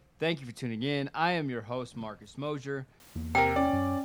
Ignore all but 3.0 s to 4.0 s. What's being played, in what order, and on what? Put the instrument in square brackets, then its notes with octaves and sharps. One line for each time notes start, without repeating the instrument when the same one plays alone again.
[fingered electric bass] E2 A#3
[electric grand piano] C3 A#4 [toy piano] G5
[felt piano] C#4 [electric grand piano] D5
[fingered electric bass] F#2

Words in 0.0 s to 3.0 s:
Thank you for tuning in. I am your host, Marcus Mosher.